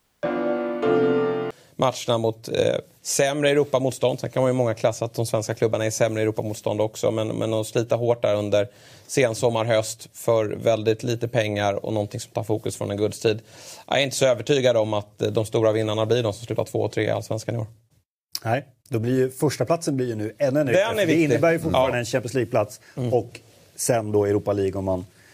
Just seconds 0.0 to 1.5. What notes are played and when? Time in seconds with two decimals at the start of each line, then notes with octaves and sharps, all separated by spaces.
0.23 E3 B3 D4 F4 D5
0.82 C3 F3 B3 D4 F4 A4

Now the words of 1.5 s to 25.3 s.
matcherna mot eh, sämre Europamotstånd. Sen kan man ju många klassa att de svenska klubbarna är sämre Europamotstånd också. Men, men att slita hårt där under sen sommar, höst för väldigt lite pengar och någonting som tar fokus från en guldstid. Jag är inte så övertygad om att eh, de stora vinnarna blir de som slutar två och tre i Allsvenskan i år. Nej, då blir ju, första platsen blir ju nu ännu ännu viktigare. Det innebär ju fortfarande ja. en Champions League-plats mm. och sen då Europa League om man